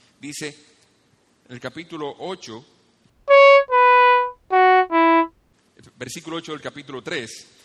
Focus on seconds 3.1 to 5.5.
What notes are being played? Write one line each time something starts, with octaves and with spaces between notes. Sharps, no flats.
C#5
B4
F#4
E4